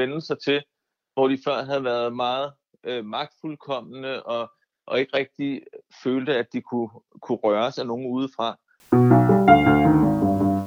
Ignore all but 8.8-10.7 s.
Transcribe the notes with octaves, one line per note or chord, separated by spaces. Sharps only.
B2
B1
G3
D2 F5
D2
D#3
G#1
G2
G2